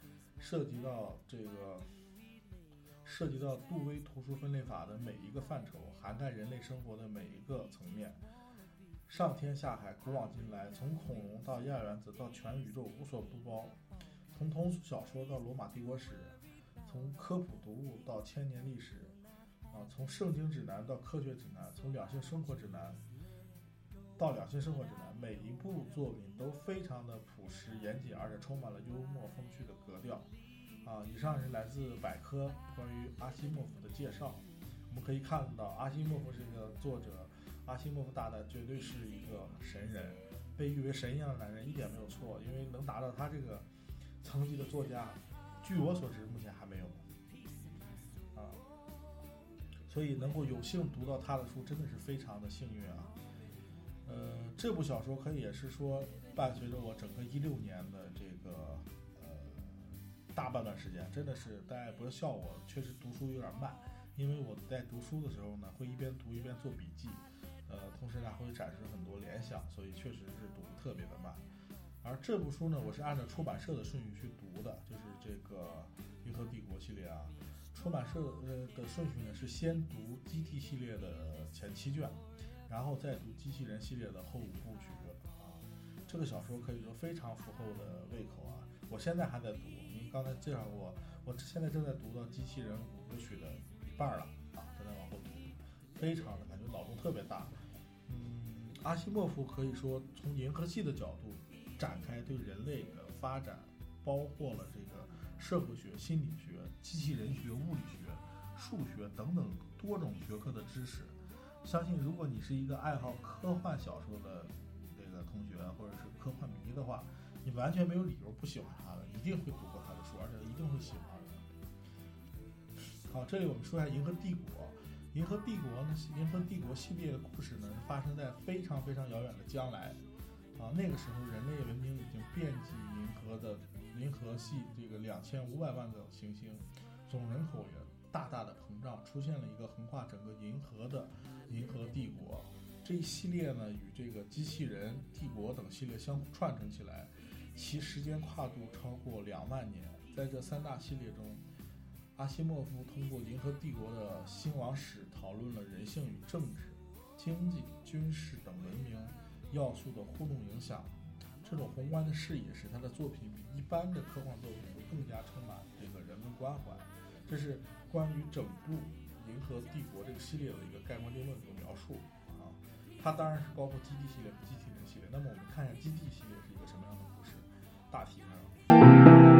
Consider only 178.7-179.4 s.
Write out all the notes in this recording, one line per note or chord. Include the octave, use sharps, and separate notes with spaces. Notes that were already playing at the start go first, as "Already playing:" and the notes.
Already playing: E3 A#3 G5 A5
C3
E3